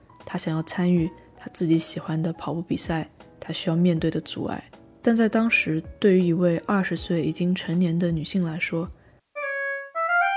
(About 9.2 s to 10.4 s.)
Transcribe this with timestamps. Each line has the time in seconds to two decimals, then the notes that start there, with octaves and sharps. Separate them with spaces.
9.36 D5
9.43 C#5
9.95 E5
10.08 F5
10.21 G5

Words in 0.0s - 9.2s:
她想要参与她自己喜欢的跑步比赛，她需要面对的阻碍。但在当时，对于一位二十岁已经成年的女性来说，